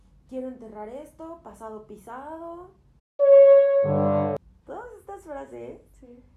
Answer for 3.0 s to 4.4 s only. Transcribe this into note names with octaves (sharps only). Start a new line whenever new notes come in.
C#5
G2 D3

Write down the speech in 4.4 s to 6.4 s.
Todas estas frases Sí.